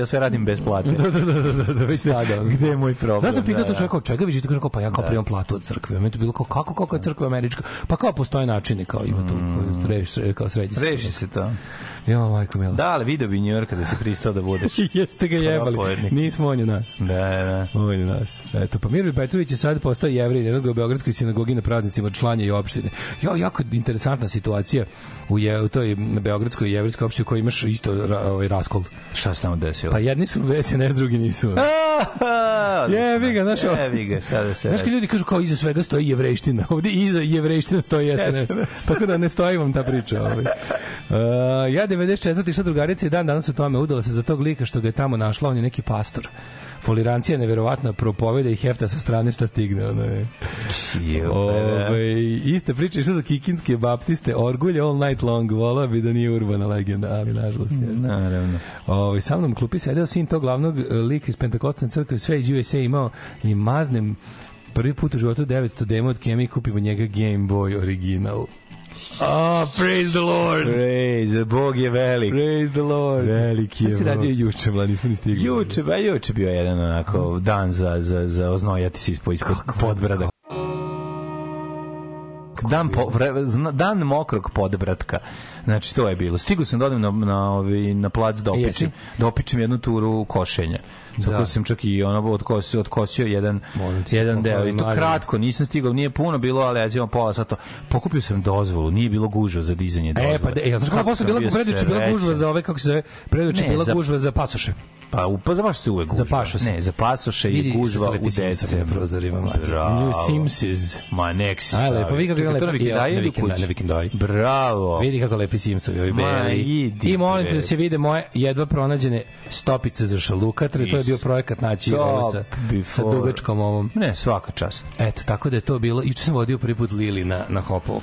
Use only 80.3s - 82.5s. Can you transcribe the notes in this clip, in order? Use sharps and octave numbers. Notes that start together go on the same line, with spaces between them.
D#2 C#3 F#3 D#4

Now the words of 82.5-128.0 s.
kako Dan po, vre, zna- dan mokrog podbratka. Znači to je bilo. Stigu sam da odem na na na plac da opičem, Jesi? da opičem jednu turu košenja. Tako Da. sam čak i ono odkosio, odkosio jedan, Molim jedan deo. I to kratko, nisam stigao, nije puno bilo, ali ja ćemo pola sata. Pokupio sam dozvolu, nije bilo gužva za dizanje dozvole. E, pa de, e, znaš kako posle bila preduče bila gužva za ove kako se zove, preduče bila za- gužva za pasoše. Pa, u- pa za baš se uvek gužva. Za pasoše. Ne, za pasoše i gužva u na prozorima, mlađe. Bravo. New Simses. Ma nek si stavi. lepo, vidi kako je lepo. na Vikendaji Ja, na? Vikendaji. Bravo. Vidi kako lepi Simsovi, ovi beli. I molim te da se vide moje jedva pronađene stopice za šalukatre. To je bio projekat naći ovo sa, before. sa dugačkom ovom. Ne, svaka čast. Eto, tako da je to bilo. Juče sam vodio prvi put Lili na, na Hopovo.